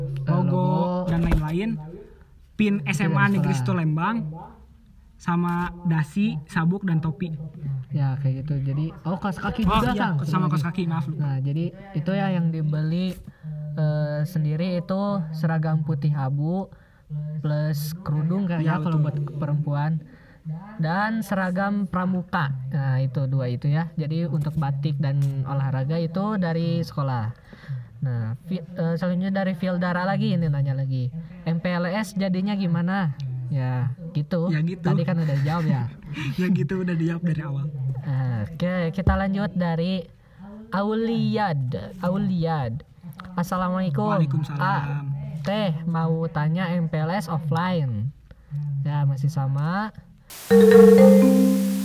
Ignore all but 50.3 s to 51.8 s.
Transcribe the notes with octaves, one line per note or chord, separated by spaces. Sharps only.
G3 A#4
A4
G3 A#4
G3 C5
C4